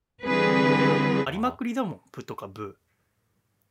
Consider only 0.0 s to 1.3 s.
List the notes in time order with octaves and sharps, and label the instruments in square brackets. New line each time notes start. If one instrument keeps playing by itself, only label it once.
[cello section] D3 E3 G3 C4 G#4 B4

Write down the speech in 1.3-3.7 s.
ありまくり。りだもん、プとかブー。